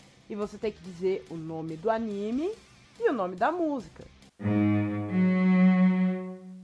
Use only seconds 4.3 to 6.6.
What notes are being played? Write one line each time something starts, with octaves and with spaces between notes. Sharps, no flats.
G#2
F#3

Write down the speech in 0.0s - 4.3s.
E você tem que dizer o nome do anime e o nome da música.